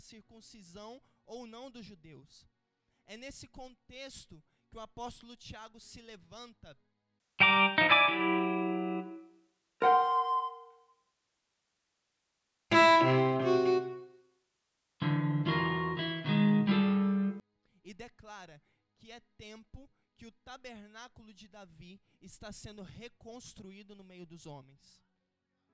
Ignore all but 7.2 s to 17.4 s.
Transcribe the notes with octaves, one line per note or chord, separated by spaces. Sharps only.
G3 G5 A#5 D6
F3 D#4
E4 D5 G#5 D6
F#3 E4 G4
A#4 F#5 G5 C6
E4
C3
F#4
D3 E3 F3
E2 E3 F4 F#4 A#4
E3 E4
B2 D#3 F#3 G#3
G3 E4 F4 G#4 A4